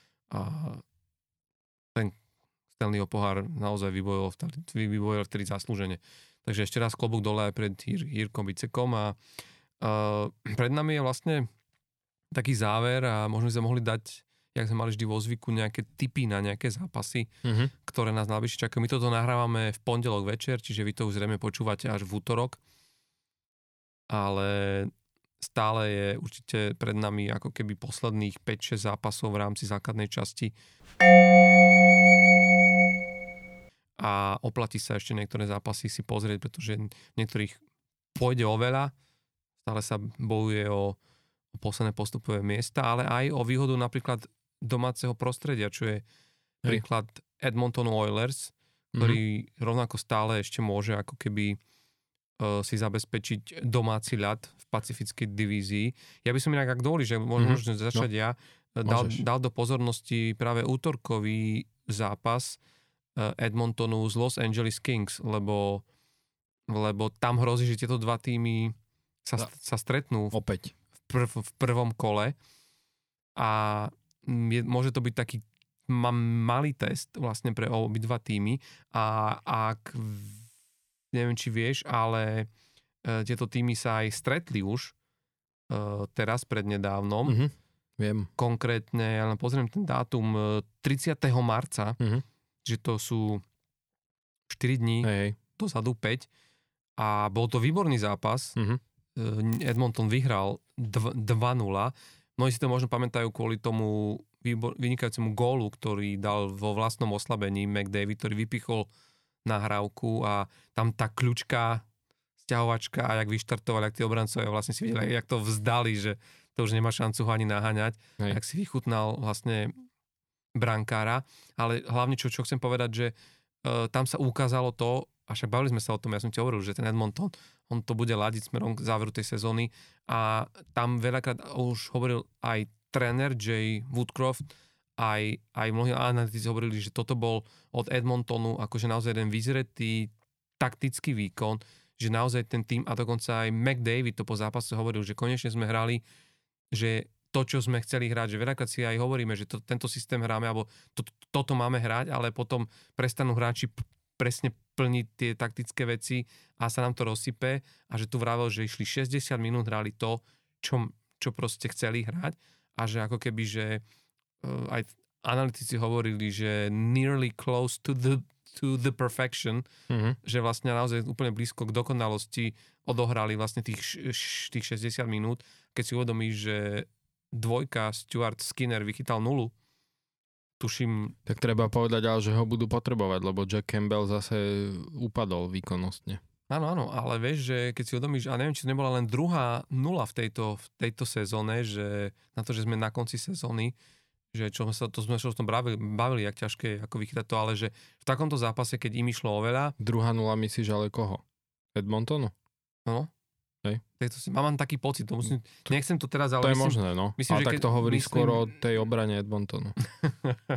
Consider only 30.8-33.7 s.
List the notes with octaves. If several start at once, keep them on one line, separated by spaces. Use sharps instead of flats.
F#3 C5 F5 C#7